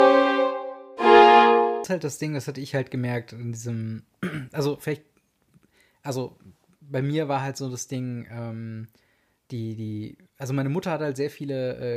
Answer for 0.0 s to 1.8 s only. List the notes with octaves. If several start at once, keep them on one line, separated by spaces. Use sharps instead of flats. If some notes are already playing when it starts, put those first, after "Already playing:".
Already playing: C#4 G4 C5
A#3 F4 G#4